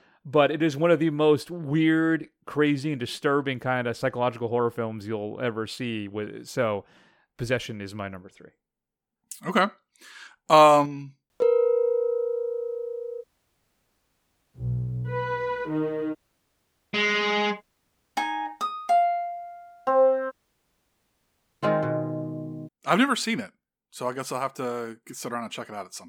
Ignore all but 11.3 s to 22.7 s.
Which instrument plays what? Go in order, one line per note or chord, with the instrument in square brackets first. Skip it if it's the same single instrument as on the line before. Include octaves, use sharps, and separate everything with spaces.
[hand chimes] A#4 B4
[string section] B1
B4
D#3
[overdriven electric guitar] G#3
[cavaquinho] D#4 G#5
D#6
F5
[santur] C4
[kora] D#3 G#3 C4 F4
B2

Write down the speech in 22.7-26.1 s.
I've never seen it, so I guess I'll have to get- sit around and check it out at some